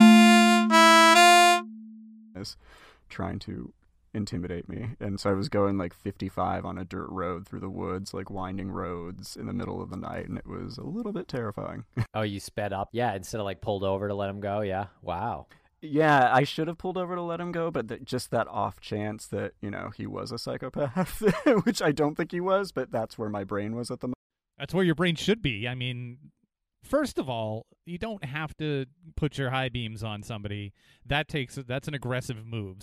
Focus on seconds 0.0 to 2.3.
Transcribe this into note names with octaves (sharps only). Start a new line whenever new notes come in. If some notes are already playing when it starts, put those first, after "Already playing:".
Already playing: A3 F4
E4
F4